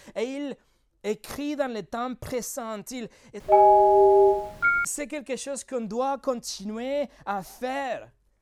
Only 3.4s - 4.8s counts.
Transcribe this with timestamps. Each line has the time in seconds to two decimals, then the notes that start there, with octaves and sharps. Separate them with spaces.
3.49 G4 D#5 G#5
4.62 F6 C#7